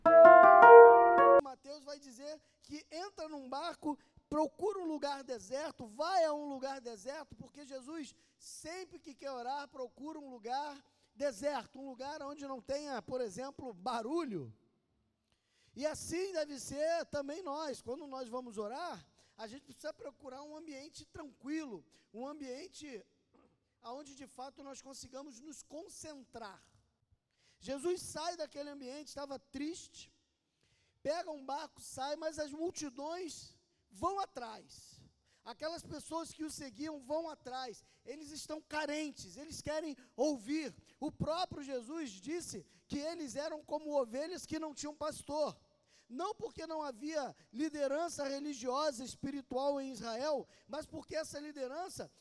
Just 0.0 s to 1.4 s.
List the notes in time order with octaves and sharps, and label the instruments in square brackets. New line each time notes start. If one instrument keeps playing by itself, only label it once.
[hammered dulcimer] E4
F4
G4
A#4
C#5